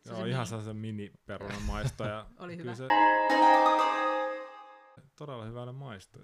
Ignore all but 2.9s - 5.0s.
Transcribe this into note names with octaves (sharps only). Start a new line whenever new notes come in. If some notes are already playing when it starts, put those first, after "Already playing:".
Already playing: D#4 G#4 C5 B5
D#4 G#4 C5 G#5
G5
D6
D#6
G#4 C5 D6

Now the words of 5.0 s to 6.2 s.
se todella hyvälle maistui.